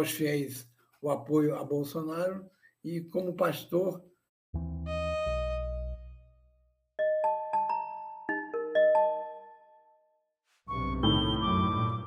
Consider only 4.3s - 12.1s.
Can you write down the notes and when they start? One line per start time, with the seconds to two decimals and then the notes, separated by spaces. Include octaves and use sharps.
4.54 D#2 E3 C4
4.87 D#5
5.26 B1
6.99 D#5
7.24 A5
7.53 A5
7.69 A#5
8.29 D#4
8.54 A#4
8.75 D#5
8.95 A5
10.68 B1 G2 C3 C#6
11.03 A2 D#3 G7
11.41 F#2 D6
11.71 G2 A#2